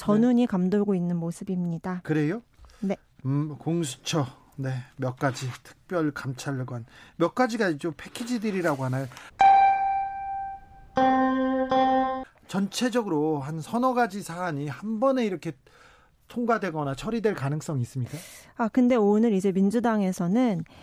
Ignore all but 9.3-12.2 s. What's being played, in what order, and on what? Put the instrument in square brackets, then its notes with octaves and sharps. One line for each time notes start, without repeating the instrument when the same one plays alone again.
[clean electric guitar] G5
C4
C4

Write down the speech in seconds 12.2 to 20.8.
전체적으로 한 서너 가지 사안이 한 번에 이렇게 통과되거나 처리될 가능성이 있습니까? 아, 근데 오늘 이제 민주당에서는